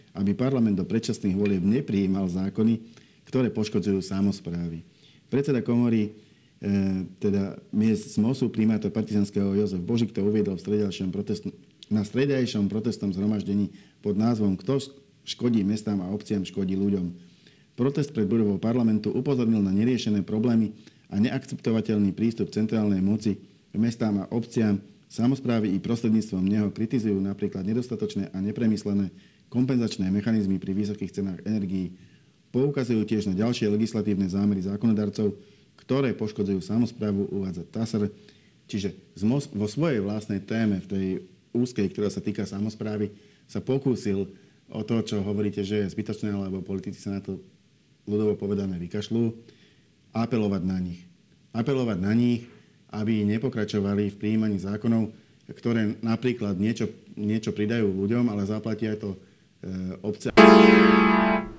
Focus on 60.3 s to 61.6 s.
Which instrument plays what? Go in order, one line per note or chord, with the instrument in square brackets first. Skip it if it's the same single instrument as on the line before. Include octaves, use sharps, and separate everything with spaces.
[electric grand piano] G3 A3 E4 F4 G#4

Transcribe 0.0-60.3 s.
aby parlament do predčasných volieb neprijímal zákony, ktoré poškodzujú samozprávy. Predseda komory E, teda miest z MOSu, primátor partizanského Jozef Božik to uviedol v stredajšom protestu, na stredajšom protestnom zhromaždení pod názvom Kto škodí mestám a obciam, škodí ľuďom. Protest pred budovou parlamentu upozornil na neriešené problémy a neakceptovateľný prístup centrálnej moci k mestám a obciam. Samozprávy i prostredníctvom neho kritizujú napríklad nedostatočné a nepremyslené kompenzačné mechanizmy pri vysokých cenách energií. Poukazujú tiež na ďalšie legislatívne zámery zákonodarcov, ktoré poškodzujú samozprávu, uvádza TASR. Čiže vo svojej vlastnej téme, v tej úzkej, ktorá sa týka samozprávy, sa pokúsil o to, čo hovoríte, že je zbytočné, lebo politici sa na to ľudovo povedané vykašľú, apelovať na nich. Apelovať na nich, aby nepokračovali v príjmaní zákonov, ktoré napríklad niečo, niečo pridajú ľuďom, ale zaplatia to e, obce